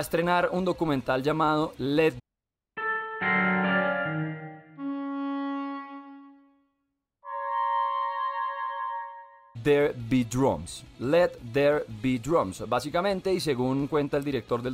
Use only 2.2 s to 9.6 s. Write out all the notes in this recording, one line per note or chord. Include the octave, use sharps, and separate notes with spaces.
A4
D3 F#3 A4 A#4 G5 C6
C#4 D5 F5
D#3
C#4
C#5 A#5 C6